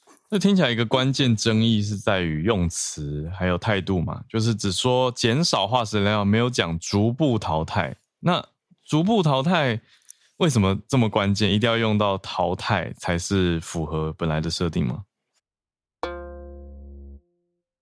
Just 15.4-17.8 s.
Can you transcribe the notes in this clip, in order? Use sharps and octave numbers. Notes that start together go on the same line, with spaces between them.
C#2 F3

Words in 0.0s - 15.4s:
那听起来一个关键争议是在于用词还有态度嘛，就是只说减少化石燃料，没有讲逐步淘汰。那逐步淘汰为什么这么关键？一定要用到淘汰才是符合本来的设定吗？